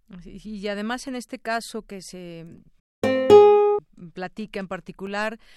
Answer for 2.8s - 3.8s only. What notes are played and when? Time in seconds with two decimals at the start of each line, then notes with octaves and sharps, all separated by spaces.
3.03 C4
3.30 G#4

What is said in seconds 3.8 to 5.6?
platica en particular